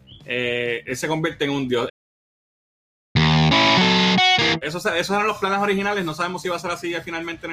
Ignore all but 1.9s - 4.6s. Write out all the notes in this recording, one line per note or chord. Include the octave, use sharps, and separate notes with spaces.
D#2
C#4 E4
F#3 A4
F#4
E3 A#3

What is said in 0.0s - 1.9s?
Eh, él se convierte en un dios.